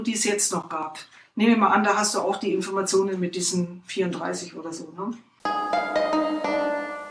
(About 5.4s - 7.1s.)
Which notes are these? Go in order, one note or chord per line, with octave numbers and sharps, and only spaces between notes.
G#4
F5
D#5
D#4
D4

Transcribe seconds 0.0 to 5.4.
und die es jetzt noch gab. Nehme mal an, da hast du auch die Informationen mit diesen 34 oder so, ne?